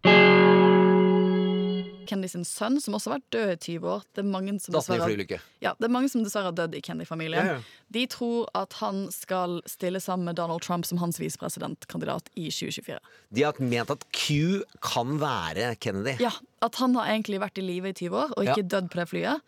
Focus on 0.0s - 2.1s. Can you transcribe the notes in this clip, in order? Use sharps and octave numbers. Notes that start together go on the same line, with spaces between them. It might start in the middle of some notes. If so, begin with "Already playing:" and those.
F#3 G#4